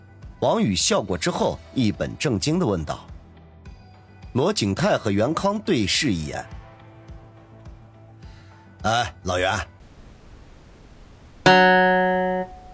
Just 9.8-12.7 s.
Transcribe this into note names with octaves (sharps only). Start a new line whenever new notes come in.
F#3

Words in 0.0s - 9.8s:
王宇笑过之后，一本正经的问道。罗景泰和袁康对视一眼。哎，老袁，